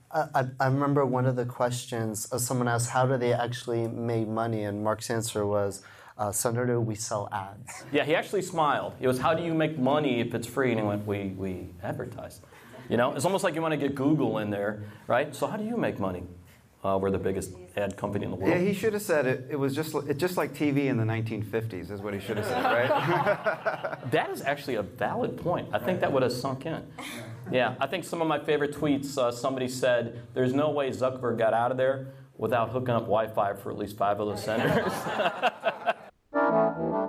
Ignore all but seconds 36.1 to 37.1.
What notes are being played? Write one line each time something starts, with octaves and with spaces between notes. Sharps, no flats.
C#4 D4 E4 A#4 D5
E3 A3 B3 C#4
D#2 E3
G3 A3 D4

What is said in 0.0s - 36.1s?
I, I- I remember one of the questions, uh, someone asked, How do they actually make money? And Mark's answer was, uh, Senator, we sell ads. Yeah, he actually smiled. It was, how do you make money if it's free? And he went, we, we advertise. You know, it's almost like you want to get Google in there, right? So how do you make money? Uh, we're the biggest ad company in the world. Yeah, he should have said it. It was just li- it's just like TV in the 1950s, is what he should have said, right? That is actually a valid point. I think that would have sunk in. Yeah, I think some of my favorite tweets. Uh, somebody said, "There's no way Zuckerberg got out of there without hooking up Wi-Fi for at least five of those senators."